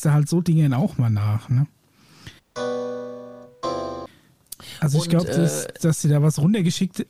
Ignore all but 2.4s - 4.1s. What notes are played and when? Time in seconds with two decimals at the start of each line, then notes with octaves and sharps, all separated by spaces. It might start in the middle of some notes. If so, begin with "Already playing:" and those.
2.56 B2 G3 B3 B4
3.63 E2 C3 F3 C4 E4